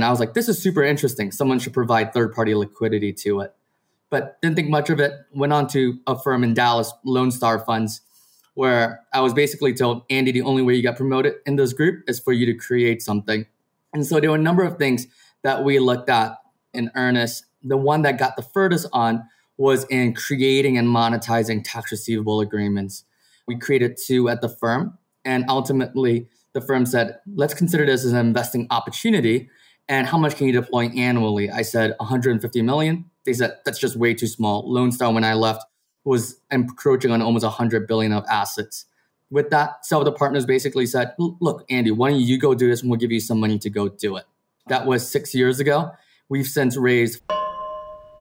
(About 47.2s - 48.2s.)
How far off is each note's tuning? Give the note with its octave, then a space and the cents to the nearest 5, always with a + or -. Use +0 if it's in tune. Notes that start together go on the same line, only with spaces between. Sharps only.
D#5 -20 C6 +5